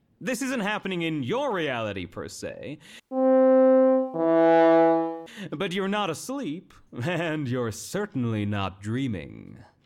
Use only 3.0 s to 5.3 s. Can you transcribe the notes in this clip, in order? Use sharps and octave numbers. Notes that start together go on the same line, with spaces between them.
C4
E3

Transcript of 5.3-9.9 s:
but you're not asleep, and you're certainly not dreaming.